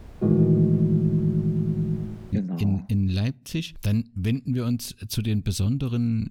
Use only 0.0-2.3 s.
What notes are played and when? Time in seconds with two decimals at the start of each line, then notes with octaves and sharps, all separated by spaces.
0.22 A2 D#3 E3 G#3 F#4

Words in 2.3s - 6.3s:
genau. in, in Leipzig. Dann wenden wir uns zu den besonderen